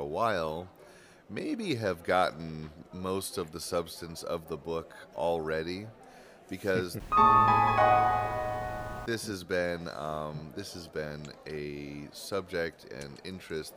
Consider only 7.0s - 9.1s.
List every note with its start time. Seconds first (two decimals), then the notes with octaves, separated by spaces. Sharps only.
7.12 D#6
7.17 A2 G#3 A5 C#6
7.48 G#5 B5
7.67 G#5
7.78 D#5 F#5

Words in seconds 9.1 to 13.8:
this has been um, this has been a subject and interest